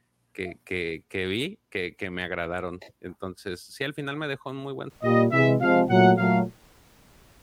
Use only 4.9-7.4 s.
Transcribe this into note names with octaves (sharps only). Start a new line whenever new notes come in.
A#2 G3 A#3 D#5
C3 E3 G#3 E5
C3 F3 G#3 F5
A#2 F#3 A3 F#5
A#2 F#3 A3 F5